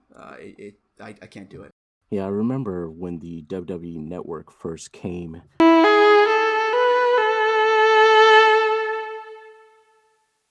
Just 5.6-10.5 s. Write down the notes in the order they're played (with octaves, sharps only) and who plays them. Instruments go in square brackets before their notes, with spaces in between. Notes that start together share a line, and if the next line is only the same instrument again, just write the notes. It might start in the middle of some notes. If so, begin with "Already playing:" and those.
Already playing: [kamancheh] E4
G#4
A4
B4
A4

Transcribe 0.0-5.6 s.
Uh, it, it I, I can't do it. Yeah, I remember when the WWE Network first came